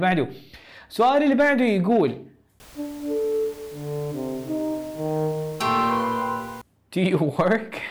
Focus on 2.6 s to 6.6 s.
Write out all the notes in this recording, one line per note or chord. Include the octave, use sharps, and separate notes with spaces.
D4
A4
D3
C3
D#4
D#3
A#2 A3 G4 G5 C6
B4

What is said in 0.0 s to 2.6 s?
بعده. السؤال اللي بعده يقول